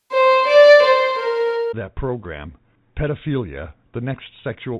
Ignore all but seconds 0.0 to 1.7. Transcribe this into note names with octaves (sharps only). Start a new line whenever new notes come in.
C5
D5
C5
A#4